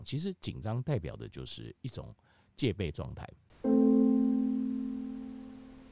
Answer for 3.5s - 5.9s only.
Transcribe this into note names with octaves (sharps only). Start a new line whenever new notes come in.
A3 C4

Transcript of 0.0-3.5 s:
其实紧张代表的就是一种戒备状态。